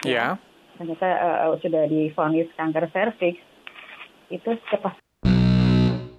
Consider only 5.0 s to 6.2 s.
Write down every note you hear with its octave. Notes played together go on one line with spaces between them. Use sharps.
B1